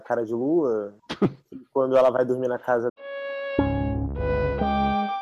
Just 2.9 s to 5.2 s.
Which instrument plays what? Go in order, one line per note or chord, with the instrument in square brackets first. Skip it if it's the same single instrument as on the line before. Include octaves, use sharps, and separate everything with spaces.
[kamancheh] C#5
[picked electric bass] E1 G#2 C#4 [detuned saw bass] C#2
[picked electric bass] G1 [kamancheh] B4
[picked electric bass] G#3 [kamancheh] G5 D6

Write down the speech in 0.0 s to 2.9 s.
cara de lua, que quando ela vai dormir na casa